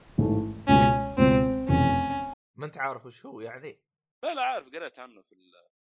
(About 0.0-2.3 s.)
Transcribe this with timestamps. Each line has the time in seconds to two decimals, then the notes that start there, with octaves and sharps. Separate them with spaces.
0.18 A1 G#2 E3 A3
0.68 C#2 B2 G#3 C#4
1.18 C#2 B2 G#3 C4
1.68 F1 E2 B2 C#4